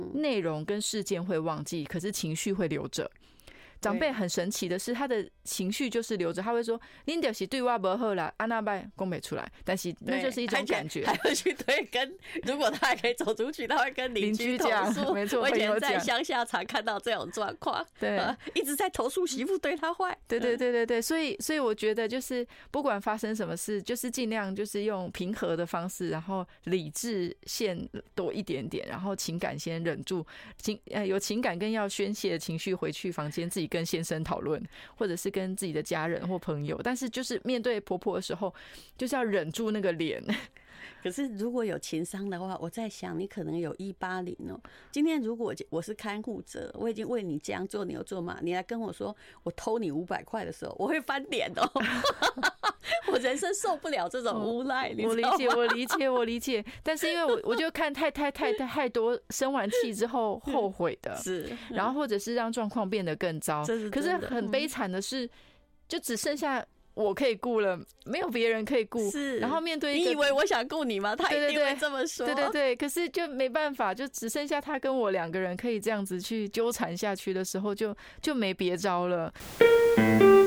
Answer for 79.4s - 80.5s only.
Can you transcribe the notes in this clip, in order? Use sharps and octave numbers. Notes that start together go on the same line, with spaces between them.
A#4
A2
G4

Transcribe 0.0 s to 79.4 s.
内容跟事件会忘记，可是情绪会留着。长辈很神奇的是，他的情绪就是留着，他会说：“您就是对我不好啦，安娜拜讲不出来。”但是那就是一种感觉，还会去对跟。如果他还可以走出去，他会跟邻居投诉。没错，我以前在乡下常看到这种状况，对，一直在投诉媳妇对他坏。对对对对对，所以所以我觉得就是不管发生什么事，就是尽量就是用平和的方式，然后理智线多一点点，然后情感先忍住，情呃有情感跟要宣泄的情绪回去房间自己。跟先生讨论，或者是跟自己的家人或朋友，但是就是面对婆婆的时候，就是要忍住那个脸。可是如果有情商的话，我在想，你可能有一八零哦。今天如果我是看护者，我已经为你这样做牛做马，你来跟我说我偷你五百块的时候，我会翻脸哦。我人生受不了这种无赖，我理解，我理解，我理解。但是因为我我就看太太太太太多生完气之后后悔的，是，然后或者是让状况变得更糟。可是很悲惨的是，就只剩下。我可以顾了，没有别人可以顾。是，然后面对，你以为我想顾你吗？他一定会这么说。对对对，可是就没办法，就只剩下他跟我两个人可以这样子去纠缠下去的时候，就就没别招了。